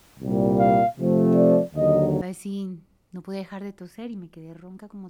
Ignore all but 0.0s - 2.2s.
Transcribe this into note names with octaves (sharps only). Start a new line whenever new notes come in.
C2 A#2 G3
F5
C3 F3 A3 C4
D5
D#2 D3 F#3 D#5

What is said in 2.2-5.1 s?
vez sí, no pude dejar de toser y me quedé ronca como